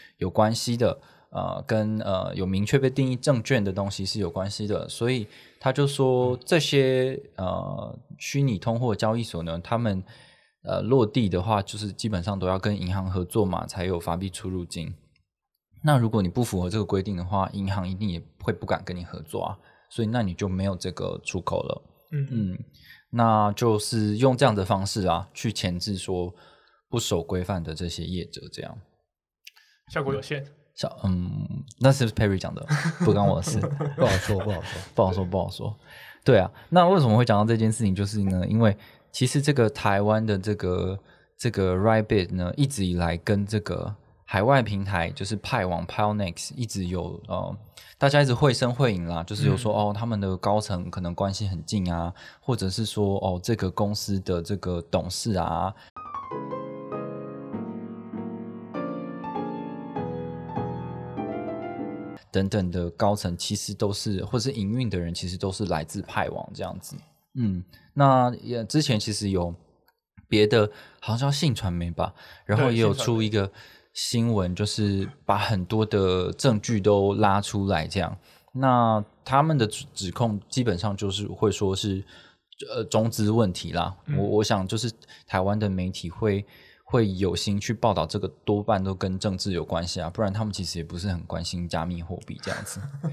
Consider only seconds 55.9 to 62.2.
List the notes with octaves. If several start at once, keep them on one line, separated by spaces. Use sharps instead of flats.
D#6
D6
C#6
C6
C#3 E3 G#3 C#4 B4 B5
C5 C6
C#3 E3 G#3 C#4 D#5 D#6
A2 F#3 A#3
A2 F#3 A#3
D3 F3 A#3 C#4 D5 D6
A5
D3 F3 A#3 C#4 G#4 G#5
E2 B2 F#3 B3 G#4 G#5
A5
E2 B2 F#3 B3 G#4 G#5
G#2 E3 A3 D4 G4 G5
E5
F4 F5
E4 E5
F4 F5
G#2 E3 A3 D4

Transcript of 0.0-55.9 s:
有关系的。呃，跟呃有明确被定义证券的东西是有关系的，所以他就说这些呃虚拟通货交易所呢，他们呃落地的话，就是基本上都要跟银行合作嘛，才有法币出入境。那如果你不符合这个规定的话，银行一定也会不敢跟你合作啊，所以那你就没有这个出口了。嗯嗯，那就是用这样的方式啊，去前置说不守规范的这些业者，这样效果有限。小嗯，那是 Perry 讲的，不关我的事，不好说，不好说，不好说，不好说。对啊，那为什么会讲到这件事情？就是呢，因为其实这个台湾的这个 这个 Rabbit 呢，一直以来跟这个。海外平台就是派网 p i l Next 一直有呃，大家一直绘声绘影啦，就是有说哦，他们的高层可能关系很近啊，或者是说哦，这个公司的这个董事啊